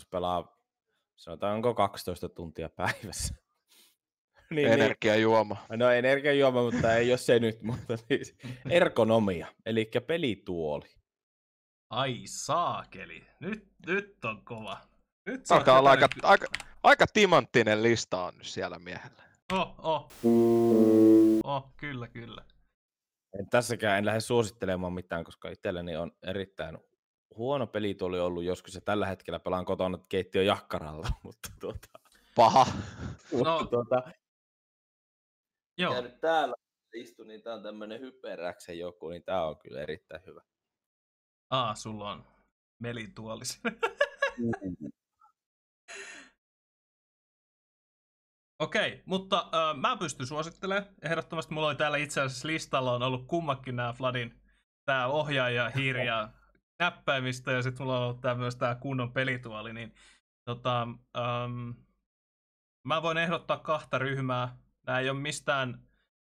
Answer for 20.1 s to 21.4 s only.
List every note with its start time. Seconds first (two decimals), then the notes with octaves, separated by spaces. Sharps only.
20.24 A#2
20.71 A2